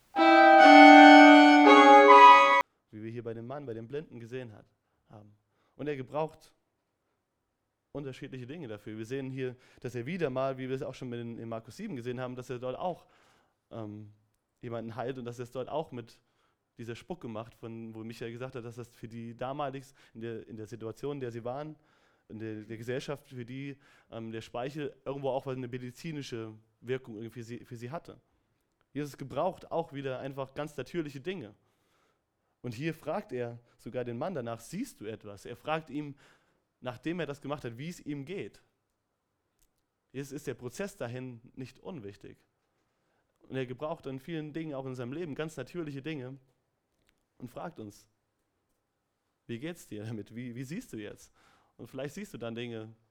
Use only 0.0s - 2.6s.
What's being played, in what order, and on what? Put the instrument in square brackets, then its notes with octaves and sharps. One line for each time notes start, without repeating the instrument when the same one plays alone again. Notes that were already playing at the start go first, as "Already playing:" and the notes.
[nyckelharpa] E4 [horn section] D#5 G5
[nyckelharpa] D4 F#5
[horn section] C#4 G#4 [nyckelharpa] C#5
[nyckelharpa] C#5 D#6 [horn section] B5